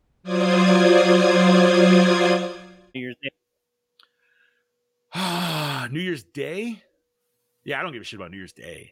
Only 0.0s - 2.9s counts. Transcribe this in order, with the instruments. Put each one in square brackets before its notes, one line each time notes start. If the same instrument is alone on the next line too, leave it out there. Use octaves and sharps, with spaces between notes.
[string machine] F#3 F4 C5 D5 D#6 G#6